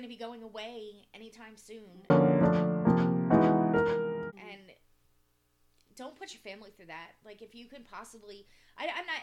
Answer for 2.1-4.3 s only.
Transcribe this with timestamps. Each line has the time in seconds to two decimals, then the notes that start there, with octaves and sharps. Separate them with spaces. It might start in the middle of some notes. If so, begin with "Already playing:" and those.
Already playing: D3 F3 A#3 C#4 F#4
2.41 F3 A3 D4
2.85 C3 F3 A#3
3.30 E3 G#3 B3 D#4 F#4
3.74 A#4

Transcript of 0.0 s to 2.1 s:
to be going away anytime soon.